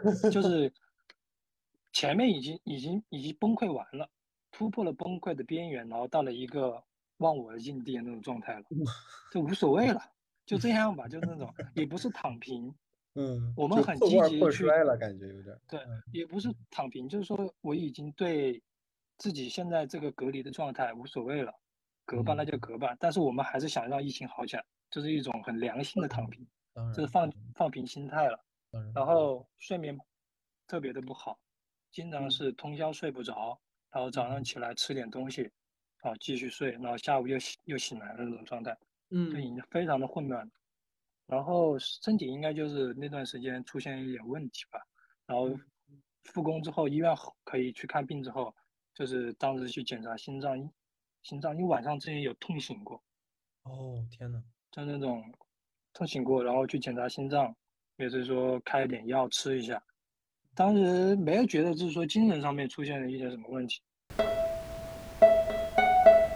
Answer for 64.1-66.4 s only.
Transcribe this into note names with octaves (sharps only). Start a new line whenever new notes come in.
E5
E5
E5
F#5
E5